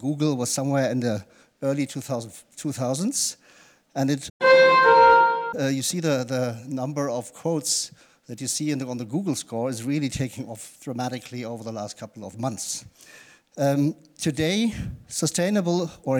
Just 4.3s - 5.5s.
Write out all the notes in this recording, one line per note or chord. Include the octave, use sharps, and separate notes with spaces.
C5
A#4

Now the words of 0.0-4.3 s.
Google was somewhere in the early 2000, 2000s. And it,